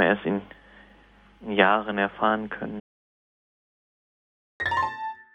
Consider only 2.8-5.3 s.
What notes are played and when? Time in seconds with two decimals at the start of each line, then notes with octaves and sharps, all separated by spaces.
4.60 A#6
4.66 A6
4.71 A#5
4.77 C6
4.83 A5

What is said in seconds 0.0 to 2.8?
erst in Jahren erfahren können.